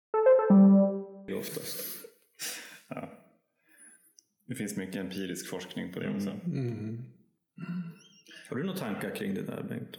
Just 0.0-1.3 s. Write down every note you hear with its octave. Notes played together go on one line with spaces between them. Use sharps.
A4
C5
A4
G3